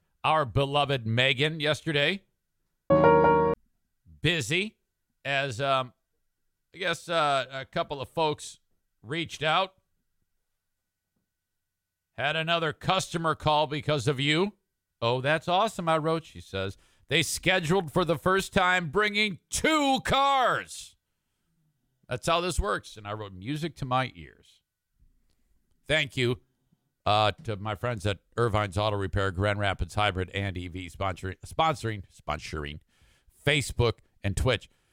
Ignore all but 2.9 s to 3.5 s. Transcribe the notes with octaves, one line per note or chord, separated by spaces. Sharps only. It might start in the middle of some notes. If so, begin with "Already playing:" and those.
Already playing: D#2 D#3 F#3 C#5
A#4
A#4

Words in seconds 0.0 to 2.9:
our beloved Megan yesterday.